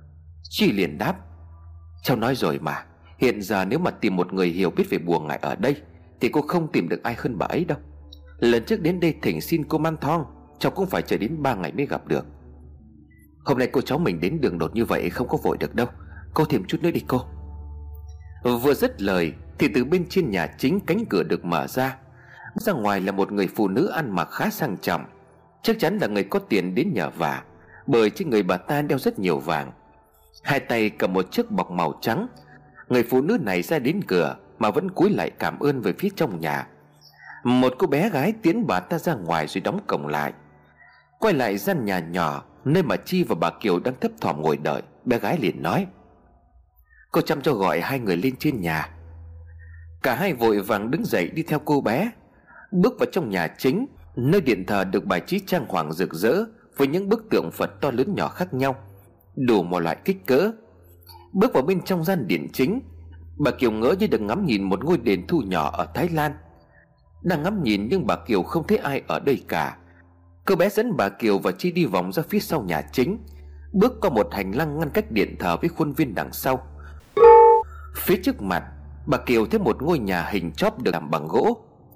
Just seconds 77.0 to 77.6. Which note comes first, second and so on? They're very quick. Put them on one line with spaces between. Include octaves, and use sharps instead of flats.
G#4 A#4 A5